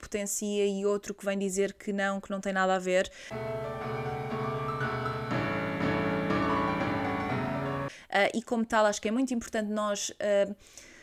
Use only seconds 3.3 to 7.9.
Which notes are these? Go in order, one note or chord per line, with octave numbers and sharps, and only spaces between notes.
C#2 B2 A3 E5
E5
D5
G5
C#2 B2 A3 F#5
G5
F#5
C#2 B2 A3 C#6
D6
D6
E6
C#2 B2 A3 F#6
E6
A1 G2 E3 A3 C#4
A1 G2 E3 A3 C#4
A1 G2 E3 A3 C#4 D6
C#6
B5
C#6
G5
A1 G2 E3 A3 C#4 G5
F#5
F#5
E2 C#3 F#3 B3 E5
D5
C#5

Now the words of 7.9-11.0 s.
Uh, e como tal, acho que é muito importante nós uh,